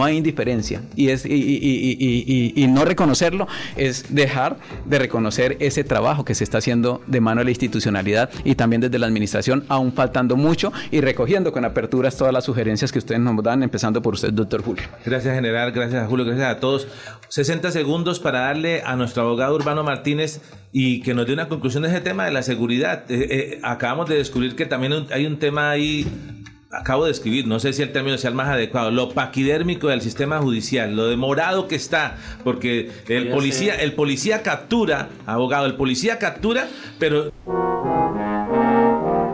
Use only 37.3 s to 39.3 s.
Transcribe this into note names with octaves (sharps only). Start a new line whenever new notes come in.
B2 F3 F4 F#4 A#4
C#2 C3 D#3 E3 G#4
G#2
C3 A#3 C#4 D#4 A#4
D#2 D#3 F3 G3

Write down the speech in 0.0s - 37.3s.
hay indiferencia y, es, y, no reconocerlo es dejar de reconocer ese trabajo que se está haciendo de mano de la institucionalidad y también desde la administración, aún faltando mucho y recogiendo con aperturas todas las sugerencias que ustedes nos dan, empezando por usted, doctor Julio. Gracias, general, gracias a Julio, gracias a todos. 60 segundos para darle a nuestro abogado Urbano Martínez y que nos dé una conclusión de ese tema de la seguridad. Eh, eh, acabamos de descubrir que también hay un tema ahí acabo de escribir, no sé si el término sea el más adecuado, lo paquidérmico del sistema judicial, lo demorado que está, porque el policía, el policía captura, abogado, el policía captura, pero